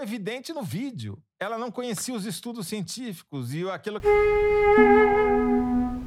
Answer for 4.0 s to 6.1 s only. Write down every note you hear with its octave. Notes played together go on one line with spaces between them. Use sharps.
G#4
B3